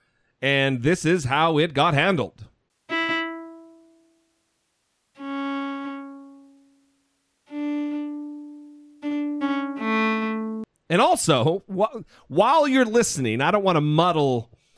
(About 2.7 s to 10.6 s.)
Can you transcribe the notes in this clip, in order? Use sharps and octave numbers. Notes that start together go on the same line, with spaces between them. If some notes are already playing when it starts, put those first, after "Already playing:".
E4
C#4
D4
D4
C#4
A3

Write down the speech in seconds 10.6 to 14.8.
And also, wh- while you're listening, I don't want to muddle